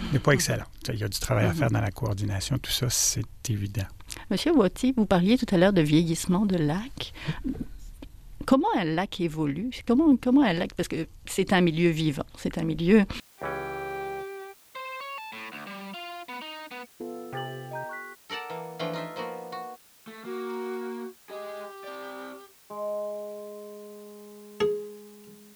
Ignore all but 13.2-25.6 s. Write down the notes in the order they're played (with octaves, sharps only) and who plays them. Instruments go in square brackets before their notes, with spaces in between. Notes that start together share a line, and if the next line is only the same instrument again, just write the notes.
[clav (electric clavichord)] C#2 E3 C#4 [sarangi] G4
[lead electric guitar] C5
C#5
A5
A2
D2
G3
F4
B3
D#4
B3
[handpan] B3 F4 A4
[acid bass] C3 [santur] G4 [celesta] C5 A6 F#7
[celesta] D#5 A#5 G6
C#6 F#6 B6
[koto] A4 A#4 D5 F#5 A5
E3 A#3
E3 F3 A3 D4 F4 G5
D#4 F4 E5
F3 A#3 B3 F#4
F#4
[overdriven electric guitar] A3
[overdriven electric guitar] A#3 [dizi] F#4
[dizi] G4 [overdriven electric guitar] G#4 D#5
[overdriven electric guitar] C4 D5
[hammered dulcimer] G#3
[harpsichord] G#4